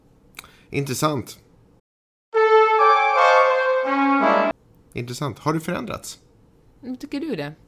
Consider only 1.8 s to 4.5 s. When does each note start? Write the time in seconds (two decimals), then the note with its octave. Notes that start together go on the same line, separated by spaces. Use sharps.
2.35 A4
2.78 C#5 G5 G#5 D6
3.16 C5 D#5 F5 A5 C#6 D6
3.47 C5
3.85 C#4
4.20 G3 G#3 A#3 D4 E4